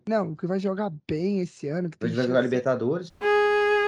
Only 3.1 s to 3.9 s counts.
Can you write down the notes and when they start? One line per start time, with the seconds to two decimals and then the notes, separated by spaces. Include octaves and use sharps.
3.23 G#4